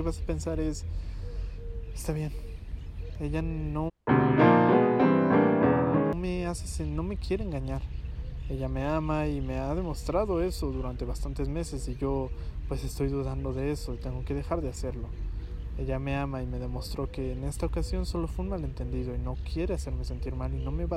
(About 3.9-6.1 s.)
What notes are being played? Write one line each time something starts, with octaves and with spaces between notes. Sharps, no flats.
E1 D2 C3
A#2 F3 A#3 D#4
B2 G#3 B3
G2 E3 G3 C4
A2 E3 G3 A#3 D4
E1 E2 C#3 E3
D#3 G#3 C#4